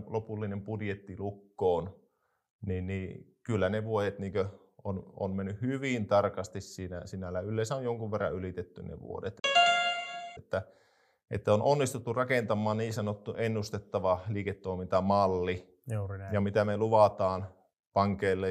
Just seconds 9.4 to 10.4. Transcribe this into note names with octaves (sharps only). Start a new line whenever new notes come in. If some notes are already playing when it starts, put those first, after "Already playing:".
C#5
F5
F5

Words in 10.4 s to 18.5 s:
että, että on onnistuttu rakentamaan niin sanottu ennustettava liiketoimintamalli. Ja mitä me luvataan pankeille